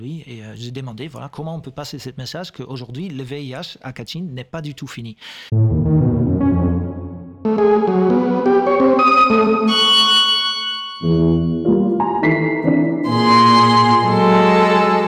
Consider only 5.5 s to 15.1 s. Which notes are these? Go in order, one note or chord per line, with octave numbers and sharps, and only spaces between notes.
A2
D#2
D#3
B2
D#2
F#2
C#4
F2
A3
G#4
F#3
B3
G4
C#5
C4
D#6
A3
C#6 F#6
E2
G3 A#3 F4
G#5 A#5
D#3 E3 E4 A4 B6 C7
E3 C4 D4 E4
A#2 G#4 C6
F#3 G#3 A4